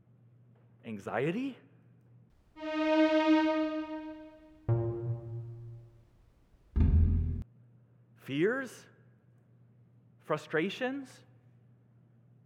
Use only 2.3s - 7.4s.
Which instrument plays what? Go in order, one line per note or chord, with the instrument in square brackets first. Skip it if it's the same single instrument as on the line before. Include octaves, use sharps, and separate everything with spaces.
[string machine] D#4
[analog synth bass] A#2
[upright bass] E1 D#2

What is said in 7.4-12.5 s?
fears, frustrations.